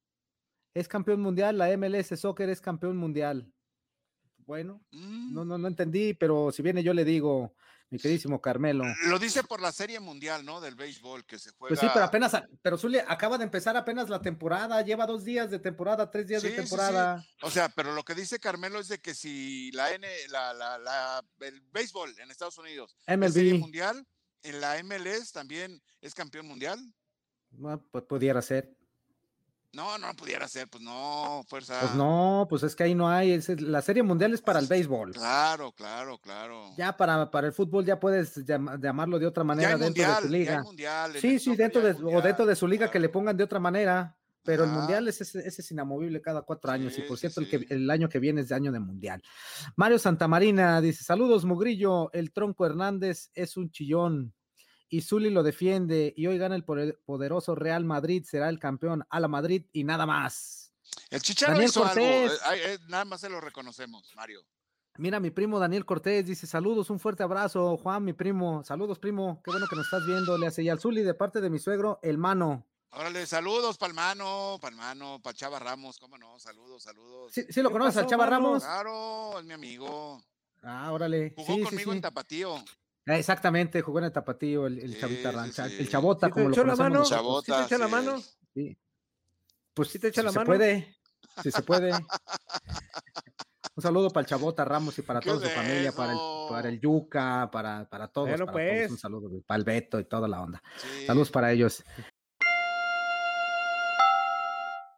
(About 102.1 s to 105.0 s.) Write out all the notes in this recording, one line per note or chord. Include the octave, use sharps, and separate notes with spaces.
F5 F6 C7
G5 E6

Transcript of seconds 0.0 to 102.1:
es campeón mundial, la MLS Soccer es campeón mundial. Bueno, no, mm. no, no entendí, pero si viene yo le digo, mi queridísimo Carmelo. Lo dice por la serie mundial, ¿no? Del béisbol que se juega. Pues sí, pero apenas, pero Zulia acaba de empezar apenas la temporada, lleva dos días de temporada, tres días de temporada. O sea, pero lo que dice Carmelo es de que si la N, la, la, la el béisbol en Estados Unidos, MLB. serie mundial, en la MLS también es campeón mundial. Bueno, pues pudiera ser. No, no pudiera ser, pues no, fuerza. Pues no, pues es que ahí no hay, la serie mundial es para el béisbol. Claro, claro, claro. Ya para, para el fútbol ya puedes llamarlo de otra manera dentro de tu liga. sí, sí, dentro de, o dentro de su liga que le pongan de otra manera. Pero el mundial es, ese, es inamovible cada cuatro años. y por cierto, el, que, el año que viene es de año de mundial. Mario Santamarina dice: Saludos, Mugrillo. El tronco Hernández es un chillón y Zuli lo defiende y hoy gana el poderoso Real Madrid, será el campeón a la Madrid y nada más. El Chicharro hizo algo, eh, eh, nada más se lo reconocemos, Mario. Mira, mi primo Daniel Cortés dice: Saludos, un fuerte abrazo, Juan, mi primo. Saludos, primo. Qué bueno que nos estás viendo. Le hace y al Zuli de parte de mi suegro, el mano. Órale, saludos, Palmano, Palmano, para Chava Ramos, cómo no, saludos, saludos. Sí, sí lo conoces, al Chava Ramos. Claro, es mi amigo. Ah, órale. Jugó conmigo en Tapatío. Ah, exactamente, jugó en el tapatío, el, el chavita rancha, el chabota, como lo echó la mano? Chabota, ¿Sí te echa la mano? Sí. Pues sí te echa la mano. Se puede, sí se puede. Un saludo para el Chabota Ramos y para toda su familia, para el, para el Yuca, para, para todos. para pues. todos. Un saludo para el Beto y toda la onda. Saludos para ellos.